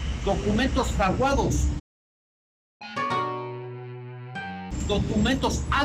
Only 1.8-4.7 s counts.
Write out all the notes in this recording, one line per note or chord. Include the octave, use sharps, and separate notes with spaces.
A3 G#5
B3 C#5 D5
B2 F#4 A#4
F#2 G5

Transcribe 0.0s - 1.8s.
documentos fraguados,